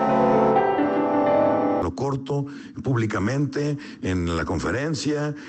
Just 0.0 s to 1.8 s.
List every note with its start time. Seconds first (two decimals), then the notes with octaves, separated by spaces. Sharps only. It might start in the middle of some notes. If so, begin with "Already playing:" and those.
Already playing: D2 C#3 F#3 A3 C4 C#5
0.09 B4
0.32 A4
0.56 G4
0.78 C3 E3 A3 C4 D4
0.96 D4
1.13 D4
1.26 D4
1.31 D#4
1.49 D4